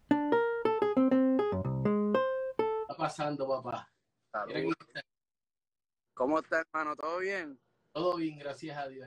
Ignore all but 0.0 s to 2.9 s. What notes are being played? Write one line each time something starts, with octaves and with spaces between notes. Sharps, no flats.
D4
A#4
A4
G#4
C4
C4
G#4
F#2
C2
G#3
C5
A4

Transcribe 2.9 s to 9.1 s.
está pasando, papá? ¿Cómo está, hermano? ¿Todo bien? Todo bien, gracias a Dios.